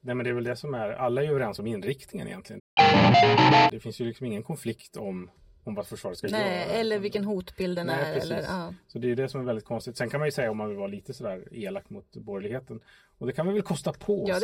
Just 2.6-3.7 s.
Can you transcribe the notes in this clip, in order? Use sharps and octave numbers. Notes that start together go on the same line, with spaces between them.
G2 A#4 G5
F2 A#2 G3 D4
B2 F5
A#2 G#4
C3 F#3 D#4 A5 A#5
D#4 A4 E5 F5 A5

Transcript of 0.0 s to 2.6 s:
Nej, men det är väl det som är, alla är ju överens om inriktningen egentligen.